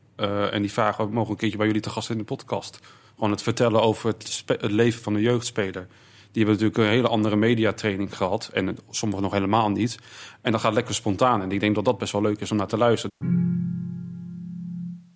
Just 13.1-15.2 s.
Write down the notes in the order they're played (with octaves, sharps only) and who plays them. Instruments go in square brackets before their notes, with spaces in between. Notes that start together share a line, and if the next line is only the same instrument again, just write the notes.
[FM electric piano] G#2 C3 F3 G#3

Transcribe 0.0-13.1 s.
Eh, en die vragen, mogen een keertje bij jullie te gast in de podcast. Gewoon het vertellen over het, het leven van de jeugdspeler. Die hebben natuurlijk een hele andere mediatraining gehad. En sommigen nog helemaal niet. En dat gaat lekker spontaan. En ik denk dat dat best wel leuk is om naar te luisteren.